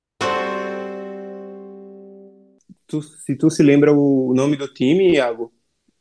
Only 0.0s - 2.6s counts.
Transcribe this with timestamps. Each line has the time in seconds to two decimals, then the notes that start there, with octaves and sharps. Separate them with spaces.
0.21 G3 C4 F#4 A4 C5